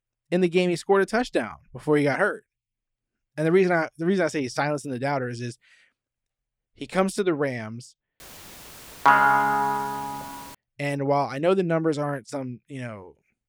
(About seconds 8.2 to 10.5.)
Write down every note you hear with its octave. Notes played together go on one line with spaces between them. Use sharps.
C#3 G#3